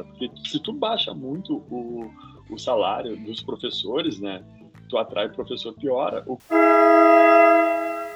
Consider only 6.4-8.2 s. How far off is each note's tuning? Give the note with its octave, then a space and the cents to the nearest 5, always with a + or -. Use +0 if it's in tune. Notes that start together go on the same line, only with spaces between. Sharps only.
E4 -20 G#4 +0 E5 +45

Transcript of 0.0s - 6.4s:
Porque se tu baixa muito o, o salário dos professores, né, tu atrai professor piora,